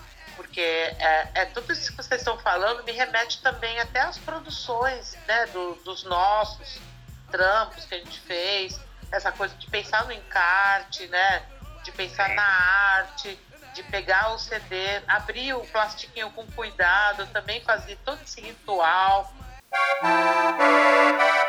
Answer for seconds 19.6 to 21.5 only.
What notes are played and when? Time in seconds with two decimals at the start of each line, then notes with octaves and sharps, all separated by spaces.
19.73 C#5 F5 G5
20.03 F3 E4 G5 A5
20.59 D4 B4 C#5 D5 E5 F5
21.18 D5 E5 F#5 G5 B5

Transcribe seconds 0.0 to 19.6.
porque é, é tudo isso que vocês estão falando me remete também até às produções, né? do- dos nossos trampos que a gente fez, essa coisa de pensar no encarte, né? De pensar Sim. na arte, de pegar o CD, abrir o plastiquinho com cuidado, também fazer todo esse ritual.